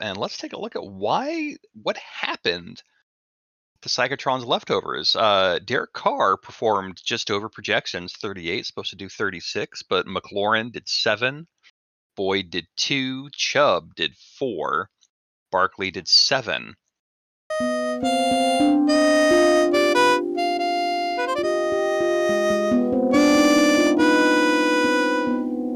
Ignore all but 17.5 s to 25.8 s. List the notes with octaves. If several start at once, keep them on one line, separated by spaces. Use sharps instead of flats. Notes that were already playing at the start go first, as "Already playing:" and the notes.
Already playing: D#5
B3
C4 F5
C4
D4
D#5
F4
G4 D5
B4
F5
F5
B4
C5
F4 D5
G4 D#5
G4
F4
G#3
G#3
B3
C4
D4 D5
D#4
D#4
F4
D#4 B4
C4
B3